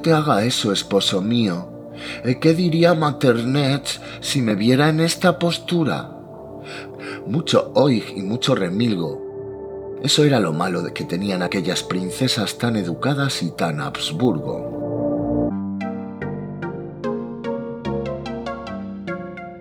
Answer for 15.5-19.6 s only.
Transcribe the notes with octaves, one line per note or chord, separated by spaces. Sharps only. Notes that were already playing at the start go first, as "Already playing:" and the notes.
Already playing: G2 G5
A#3 E5 G5
G1 G4 A#4
F3 G4 A#4
A#3 G#4 C5
A#3 A#4 C#5
C#2 A#4 C#5
C5 E5
A#3 E5 G5
C#5 F5
G2 E5 G5
F3 C#5 F5
F5